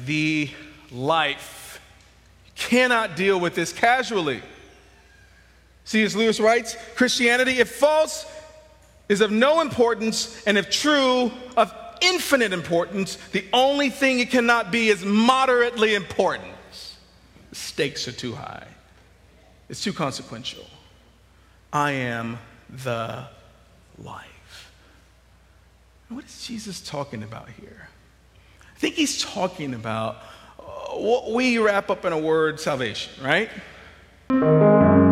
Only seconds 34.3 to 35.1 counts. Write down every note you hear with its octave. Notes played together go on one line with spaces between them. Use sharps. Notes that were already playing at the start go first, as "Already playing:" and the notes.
Already playing: C4
D#3
G#3
F#2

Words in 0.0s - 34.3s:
the life. You cannot deal with this casually. C.S. Lewis writes Christianity, if false, is of no importance, and if true, of infinite importance. The only thing it cannot be is moderately important. The stakes are too high, it's too consequential. I am the life. What is Jesus talking about here? I think he's talking about uh, what we wrap up in a word salvation, right?